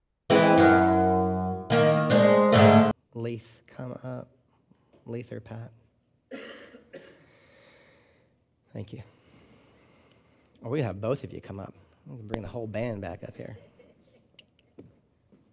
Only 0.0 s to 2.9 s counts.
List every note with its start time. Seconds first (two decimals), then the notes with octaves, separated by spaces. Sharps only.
0.30 E3 G#3 C4
0.58 F#2
1.70 D#3 A#3
2.10 G#3 C4 D4
2.52 G#2 D3 A3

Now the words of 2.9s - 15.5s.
Leith come up, Leith or Pat. Thank you. Or we have both of you come up. We can bring the whole band back up here.